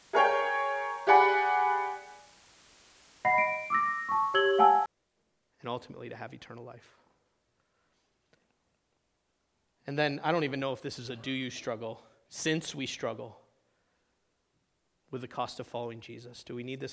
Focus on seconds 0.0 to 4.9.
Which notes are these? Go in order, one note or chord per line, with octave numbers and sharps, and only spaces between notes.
G#4 A#4 C#5 G5
G4 G#4 D5 F#5 G#5 B5
D#5 F#5 B5 A#6 C7
D7
D6 E6 A#6
A5 C#6
G4 C#5 E6 G#6 F#7 G7
F5 F#5 G#5 A5 E6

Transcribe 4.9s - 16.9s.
and ultimately to have eternal life. And then I don't even know if this is a do you struggle, since we struggle with the cost of following Jesus. Do we need this